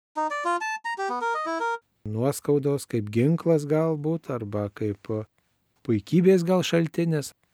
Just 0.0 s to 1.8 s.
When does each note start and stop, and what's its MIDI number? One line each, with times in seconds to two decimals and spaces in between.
0.17 0.27 63
0.31 0.44 74
0.45 0.56 65
0.61 0.75 81
0.85 0.94 82
0.98 1.09 67
1.09 1.19 59
1.21 1.34 70
1.34 1.46 75
1.46 1.58 64
1.60 1.74 70